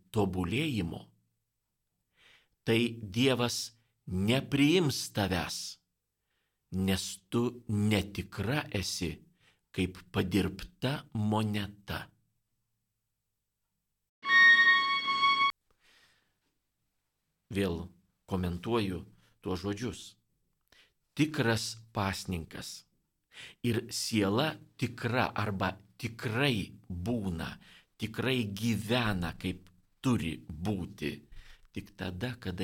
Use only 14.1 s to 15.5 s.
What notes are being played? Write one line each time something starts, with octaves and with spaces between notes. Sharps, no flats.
C#6 A#6
C#6
C#6